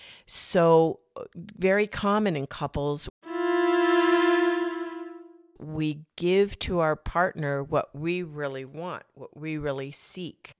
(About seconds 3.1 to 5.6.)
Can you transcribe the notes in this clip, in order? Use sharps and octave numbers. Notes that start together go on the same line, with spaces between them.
E4 F4